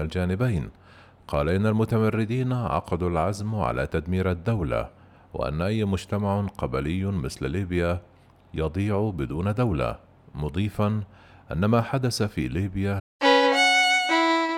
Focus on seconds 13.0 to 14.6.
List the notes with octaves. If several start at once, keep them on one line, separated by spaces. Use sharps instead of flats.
C#4 B4
F#5
E4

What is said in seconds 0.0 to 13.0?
الجانبين قال إن المتمردين عقدوا العزم على تدمير الدولة وأن أي مجتمع قبلي مثل ليبيا يضيع بدون دولة مضيفا أن ما حدث في ليبيا